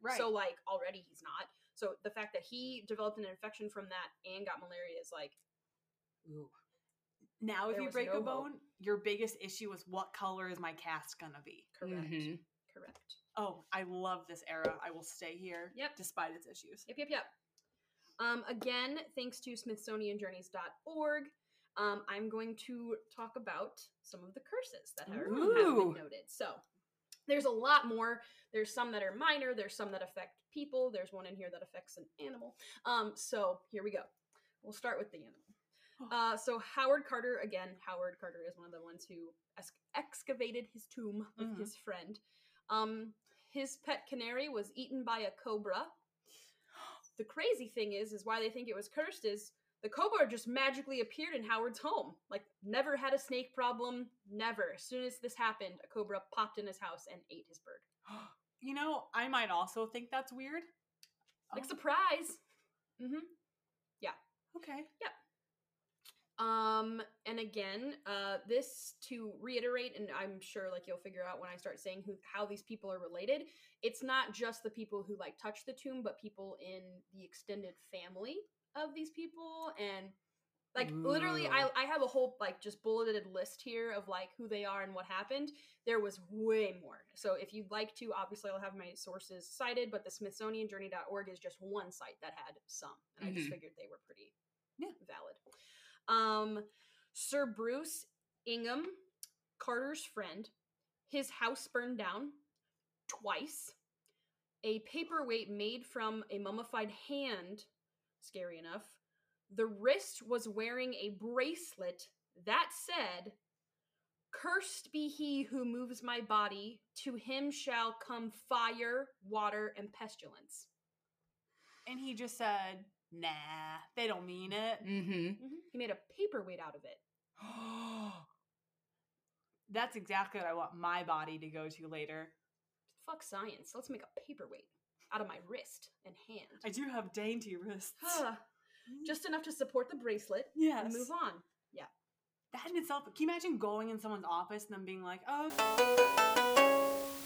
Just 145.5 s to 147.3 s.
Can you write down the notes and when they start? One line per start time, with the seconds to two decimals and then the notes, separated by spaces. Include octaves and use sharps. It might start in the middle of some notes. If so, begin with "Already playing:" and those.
Already playing: C#3 G3
145.58 A3 A4
145.78 B3 B4
145.97 C#3 G3 B3 B4
146.17 A3 A4
146.36 B3 B4
146.56 C#3 E3 G3 C#4 C#5